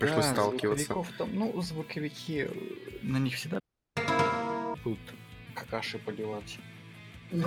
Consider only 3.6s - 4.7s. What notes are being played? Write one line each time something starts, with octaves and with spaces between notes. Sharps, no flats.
A#3
E4
A#3